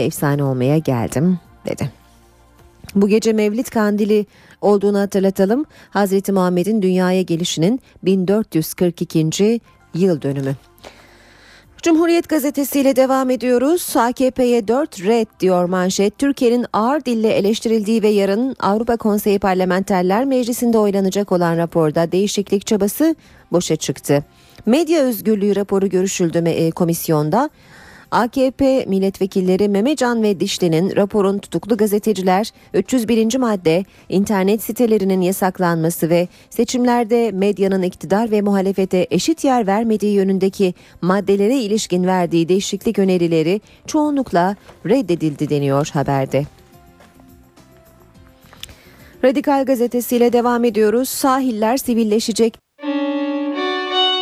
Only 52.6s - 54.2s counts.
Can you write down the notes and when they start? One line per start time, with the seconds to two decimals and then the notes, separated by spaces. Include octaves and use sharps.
52.80 C#4 D4
53.54 F#4 D5
53.88 F#4 F#5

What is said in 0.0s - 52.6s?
efsane olmaya geldim dedi. Bu gece Mevlid Kandili olduğunu hatırlatalım. Hazreti Muhammed'in dünyaya gelişinin 1442. yıl dönümü. Cumhuriyet gazetesiyle devam ediyoruz. AKP'ye 4 red diyor manşet. Türkiye'nin ağır dille eleştirildiği ve yarın Avrupa Konseyi Parlamenterler Meclisi'nde oylanacak olan raporda değişiklik çabası boşa çıktı. Medya özgürlüğü raporu görüşüldü e, komisyonda. AKP milletvekilleri Memecan ve Dişli'nin raporun tutuklu gazeteciler 301. madde internet sitelerinin yasaklanması ve seçimlerde medyanın iktidar ve muhalefete eşit yer vermediği yönündeki maddelere ilişkin verdiği değişiklik önerileri çoğunlukla reddedildi deniyor haberde. Radikal gazetesiyle devam ediyoruz. Sahiller sivilleşecek